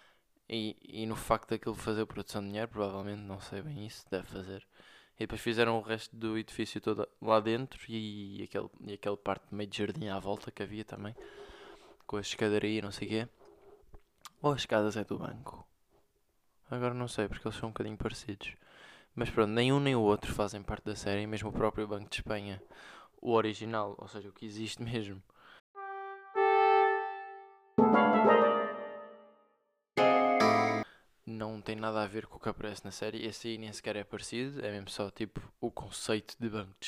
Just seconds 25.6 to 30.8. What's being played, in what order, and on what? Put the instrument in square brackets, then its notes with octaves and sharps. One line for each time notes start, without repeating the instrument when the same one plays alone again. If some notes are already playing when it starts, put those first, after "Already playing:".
[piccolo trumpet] G4
[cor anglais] G4 [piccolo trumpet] A4
[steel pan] A3 B3 G#4 A4
G#3 D4 B4 C#5 F5 B5
A4 E5
G#4 A#4 C5 D5 D#5 A#5
D5
[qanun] C4 D#5 C6 [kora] D4 G#4 [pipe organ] F5 F#5
[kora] A2 [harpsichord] D#4 E4 G4